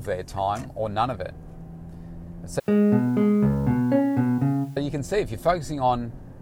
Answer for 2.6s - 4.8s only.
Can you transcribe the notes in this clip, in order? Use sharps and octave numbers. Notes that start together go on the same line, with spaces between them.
G#3
B2
G#3
C#2
B2
C#4
B2
C#3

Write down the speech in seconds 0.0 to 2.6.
their time or none of it. So